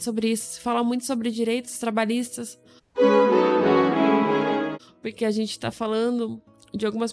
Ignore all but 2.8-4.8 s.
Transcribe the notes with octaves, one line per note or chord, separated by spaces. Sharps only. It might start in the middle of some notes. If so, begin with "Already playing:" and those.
G#3 C#4 G#4 B4
F#3 B3 D#4 F#4 A4
F#2 E3 G#3 C#4 F#4
A2 G#3 C#4 E4 G#4
D#3 G#3 C#4 G#4